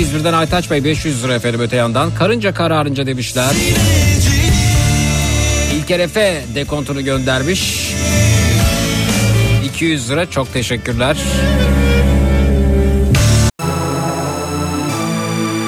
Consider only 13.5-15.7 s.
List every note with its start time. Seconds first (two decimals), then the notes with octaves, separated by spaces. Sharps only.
13.59 F2 C#3 E3 E6
14.24 F2 D3
14.88 A2 E3 D6